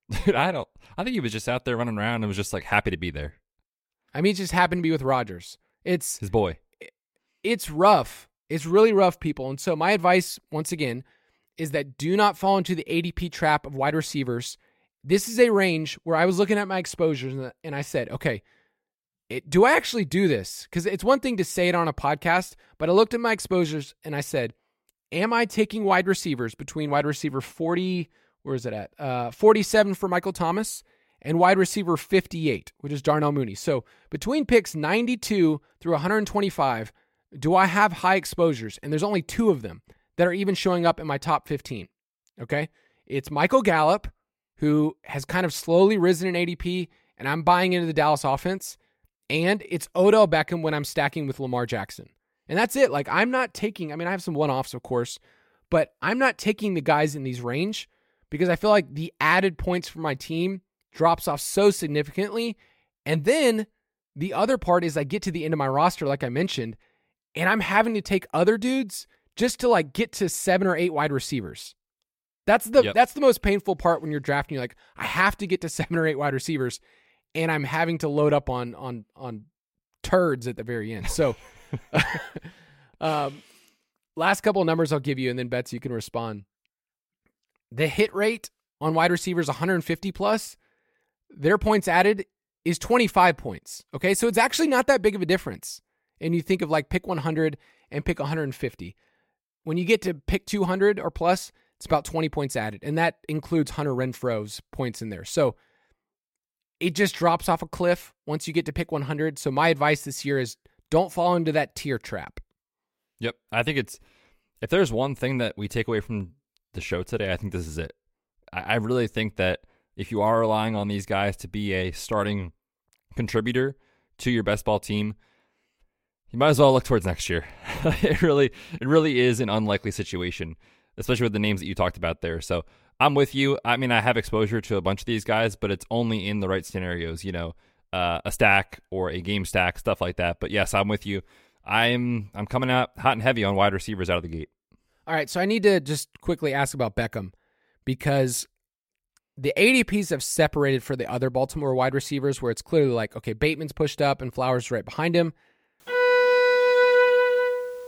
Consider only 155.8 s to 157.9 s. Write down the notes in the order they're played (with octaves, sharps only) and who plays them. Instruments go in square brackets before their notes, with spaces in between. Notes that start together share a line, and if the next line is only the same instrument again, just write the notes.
[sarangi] B4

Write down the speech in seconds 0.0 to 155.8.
Dude, I don't. I think he was just out there running around and was just like happy to be there. I mean, it just happened to be with Rodgers. It's His boy. it's rough. It's really rough, people. And so my advice, once again, is that do not fall into the ADP trap of wide receivers. This is a range where I was looking at my exposures and- I said, okay, it, do I actually do this? Because it's one thing to say it on a podcast, but I looked at my exposures and I said, am I taking wide receivers between wide receiver 40, where is it at? Uh, 47 for Michael Thomas and wide receiver 58, which is Darnell Mooney. So between picks 92 through 125, do I have high exposures? And there's only two of them that are even showing up in my top 15. Okay. It's Michael Gallup, who has kind of slowly risen in ADP, and I'm buying into the Dallas offense. And it's Odell Beckham when I'm stacking with Lamar Jackson. And that's it. Like, I'm not taking, I mean, I have some one offs, of course, but I'm not taking the guys in these range because I feel like the added points for my team drops off so significantly. And then the other part is I get to the end of my roster, like I mentioned, and I'm having to take other dudes just to like get to seven or eight wide receivers. That's the Yep. that's the most painful part when you're drafting. You're like, I have to get to seven or eight wide receivers, and I'm having to load up on on on turds at the very end. So, um, last couple of numbers I'll give you, and then Betsy you can respond. The hit rate on wide receivers 150 plus, their points added is 25 points. Okay, so it's actually not that big of a difference. And you think of like pick 100 and pick 150. When you get to pick 200 or plus, it's about 20 points added, and that includes Hunter Renfrow's points in there. So it just drops off a cliff once you get to pick 100. So my advice this year is don't fall into that tier trap. Yep. I think it's if there's one thing that we take away from the show today, I think this is it. I, I really think that if you are relying on these guys to be a starting contributor to your best ball team, you might as well look towards next year. it really it really is an unlikely situation, especially with the names that you talked about there. So I'm with you. I mean, I have exposure to a bunch of these guys, but it's only in the right scenarios, you know, uh, a stack or a game stack, stuff like that. But yes, I'm with you. I'm I'm coming out hot and heavy on wide receivers out of the gate. All right, so I need to just quickly ask about Beckham because the ADPs have separated for the other Baltimore wide receivers where it's clearly like, okay, Bateman's pushed up and Flowers right behind him.